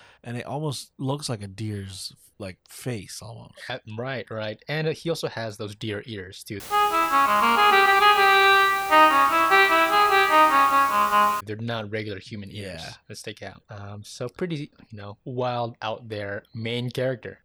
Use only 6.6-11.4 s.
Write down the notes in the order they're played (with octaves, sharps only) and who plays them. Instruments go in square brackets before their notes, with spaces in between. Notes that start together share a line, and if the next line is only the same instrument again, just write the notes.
[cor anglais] G#4
E4
C#4
G#3
A#3
G#4
G4
G4
G#4
G4
D#4
C#4
E4
G4
E4
G#4
G4
D#4
C#4
C#4
G#3
G#3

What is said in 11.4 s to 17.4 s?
They're not regular human ears. Yeah. Let's take out. Um, so pretty, you know, wild out there main character.